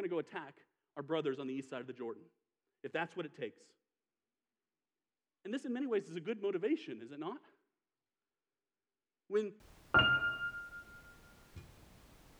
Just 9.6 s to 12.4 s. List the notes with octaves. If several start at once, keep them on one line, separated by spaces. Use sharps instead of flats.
F6 F7